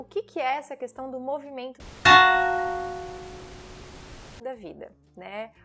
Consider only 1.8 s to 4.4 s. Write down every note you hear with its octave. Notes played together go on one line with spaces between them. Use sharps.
F#4 F5 A5 A#5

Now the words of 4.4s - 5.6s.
da vida, né?